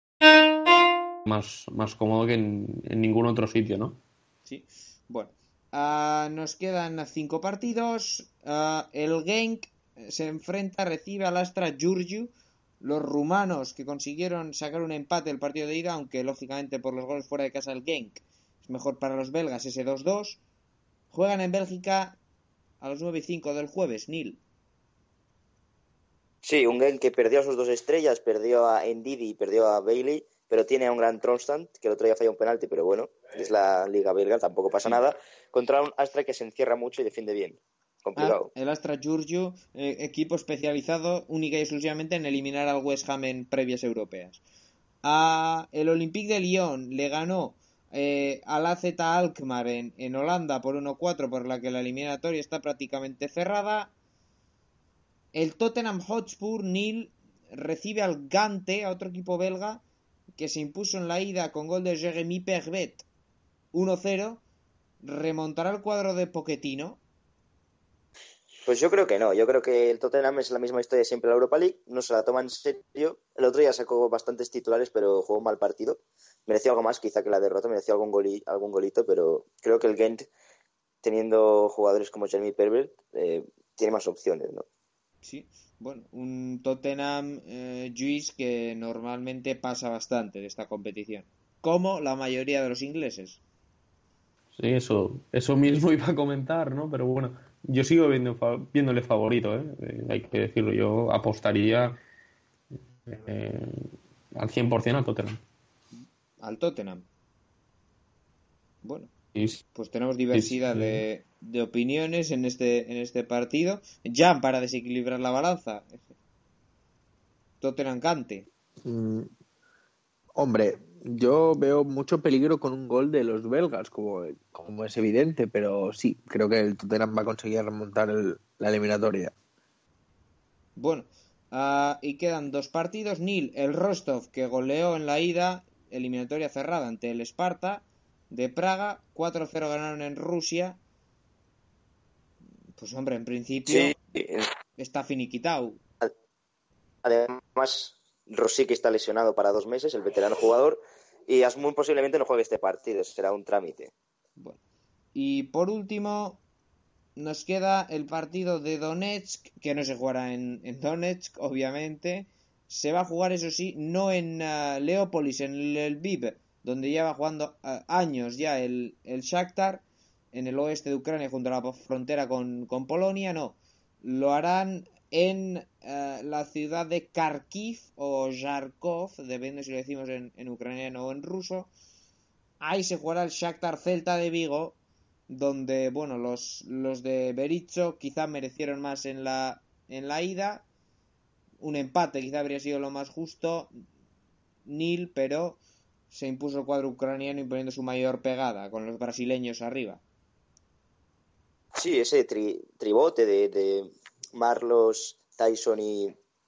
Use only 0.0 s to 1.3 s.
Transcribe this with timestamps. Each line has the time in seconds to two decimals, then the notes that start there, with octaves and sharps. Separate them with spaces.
0.22 D#4
0.67 F4